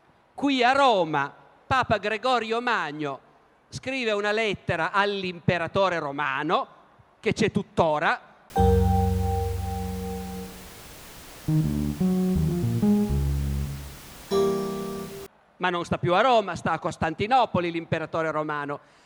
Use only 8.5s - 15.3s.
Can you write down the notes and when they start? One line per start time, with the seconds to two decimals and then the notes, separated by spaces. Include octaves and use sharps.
8.56 C#2 F#2 F#3 A#4 G5
11.48 D#3
11.64 D2
12.00 F#3
12.35 D#2
12.48 F3
12.63 A#2
12.82 G#3
13.09 C#2
14.31 E3 G3 A#3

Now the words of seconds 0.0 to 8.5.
Qui a Roma, Papa Gregorio Magno scrive una lettera all'imperatore romano, che c'è tuttora,